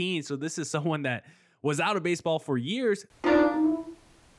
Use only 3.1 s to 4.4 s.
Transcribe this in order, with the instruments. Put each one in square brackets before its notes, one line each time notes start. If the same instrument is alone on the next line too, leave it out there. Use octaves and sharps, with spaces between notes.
[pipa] F3 A#3 D4 [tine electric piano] D#4 F4
[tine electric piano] D#4
E4